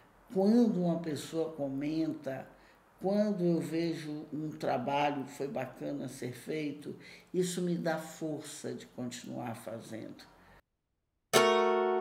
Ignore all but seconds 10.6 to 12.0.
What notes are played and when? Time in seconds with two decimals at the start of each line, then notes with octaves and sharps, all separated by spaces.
11.33 A3 F#4 G#4 A#4